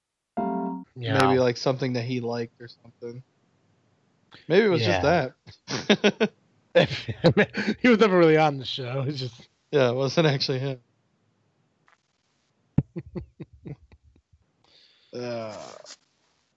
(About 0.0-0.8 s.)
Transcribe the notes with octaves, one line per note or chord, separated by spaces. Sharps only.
F#3 G3 A3 C4 F5 A#5